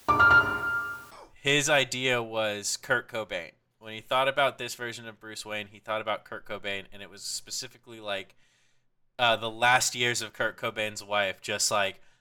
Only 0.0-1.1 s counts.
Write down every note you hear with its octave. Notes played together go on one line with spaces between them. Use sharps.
D6
F6
F6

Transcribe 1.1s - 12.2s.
his idea was kurt cobain when he thought about this version of bruce wayne he thought about kurt cobain and it was specifically like uh, the last years of kurt cobain's wife just like